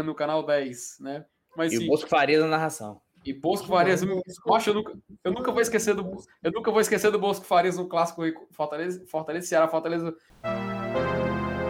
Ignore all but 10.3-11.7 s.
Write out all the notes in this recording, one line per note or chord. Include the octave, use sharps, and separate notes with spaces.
A#2 G3 E5
E2 C3 F3 G#3 C5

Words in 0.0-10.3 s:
No canal 10, né? Mas, e sim, o Bosco Faria na narração. E Bosco Farias, Poxa, eu nunca, eu nunca vou esquecer do eu nunca vou esquecer do Bosco Farias no clássico Fortaleza, Fortaleza Ceará, Fortaleza